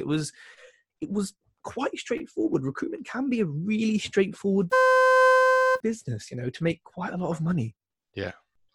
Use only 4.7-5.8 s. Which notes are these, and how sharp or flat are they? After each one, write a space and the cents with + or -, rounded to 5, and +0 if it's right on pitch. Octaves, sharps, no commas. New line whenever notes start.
C5 -25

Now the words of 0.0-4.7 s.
it was it was quite straightforward. Recruitment can be a really straightforward